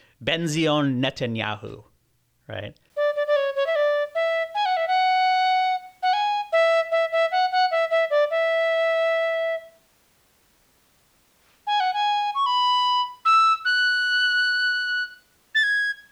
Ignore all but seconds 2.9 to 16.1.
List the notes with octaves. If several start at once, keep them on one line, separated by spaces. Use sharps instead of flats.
D5
D5
D5
C#5
C#5
E5
D5
E5
G#5
F#5
E5
F#5
F#5
G#5
E5
E5
E5
F#5
F#5
E5
E5
D5
E5
G#5
F#5
G#5
C#6
B5
E6
F#6
A6
G#6